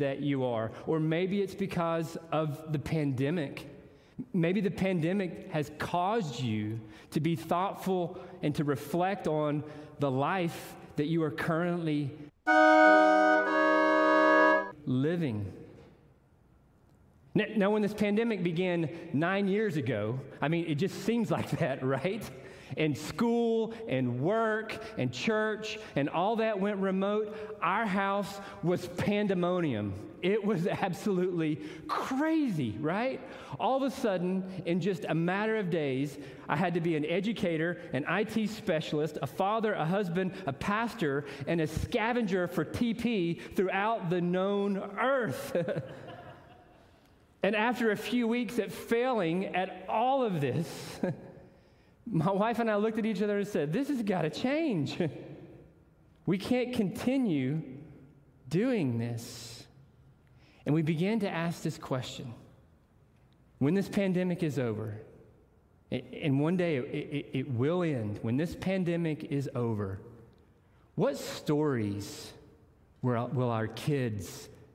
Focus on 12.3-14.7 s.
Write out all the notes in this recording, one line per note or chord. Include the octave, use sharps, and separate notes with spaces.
D#4 F#5
G3 B4
D#4 C#5